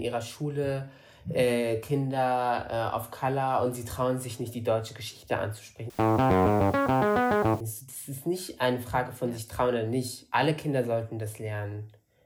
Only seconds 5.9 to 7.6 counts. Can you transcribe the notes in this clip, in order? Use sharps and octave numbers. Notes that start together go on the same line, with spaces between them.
A2
C3
F#2
G#2
G2
C#4
C3
G#3
B3
G#3
A2